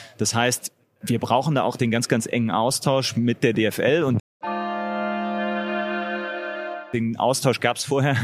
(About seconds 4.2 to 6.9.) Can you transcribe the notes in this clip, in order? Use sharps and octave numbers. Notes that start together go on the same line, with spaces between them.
G#3 D#4 F4 C5 D5 D#5 A5 D6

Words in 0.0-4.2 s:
Das heißt, wir brauchen da auch den ganz, ganz engen Austausch mit der DFL und